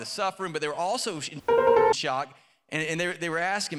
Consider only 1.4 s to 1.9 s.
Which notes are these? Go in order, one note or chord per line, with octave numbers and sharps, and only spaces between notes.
A#4
C5
A#4
A4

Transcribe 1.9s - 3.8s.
shock and, and they, they were asking